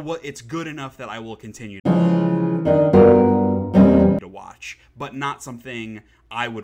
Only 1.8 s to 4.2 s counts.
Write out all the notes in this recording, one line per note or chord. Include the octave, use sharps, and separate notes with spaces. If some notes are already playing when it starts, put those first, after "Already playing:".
C#3 E3 F3 G#3
D#3 D4 D#4
G2 B3 F4 F#4 A#4
E2 A#2 G3 C4 C#4 D#5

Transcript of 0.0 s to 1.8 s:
wa- it's good enough that I will continue